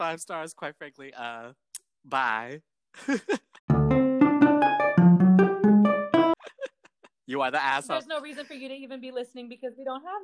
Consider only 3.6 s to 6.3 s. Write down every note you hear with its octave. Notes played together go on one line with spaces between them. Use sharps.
D2
C4
D4
D4
G#5
D5
F3
F#3
G4
G#3
D5
E4